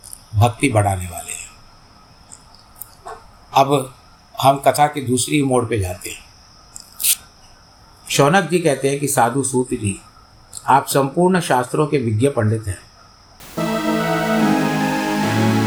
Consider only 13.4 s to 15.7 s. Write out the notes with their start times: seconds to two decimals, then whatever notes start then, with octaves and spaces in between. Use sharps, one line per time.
13.57 E3 A3 D#4 E5
13.99 F#5
14.39 D#3 G#3 C4 D#4 G#5
14.80 A5
15.22 A2 F#3 A3 C#4 E4 G#5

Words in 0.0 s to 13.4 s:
भक्ति बढ़ाने वाले हैं। अब हम कथा की दूसरी मोड़ पे जाते हैं। शौनक जी कहते हैं कि साधु सूत जी, आप संपूर्ण शास्त्रों के विज्ञ पंडित हैं।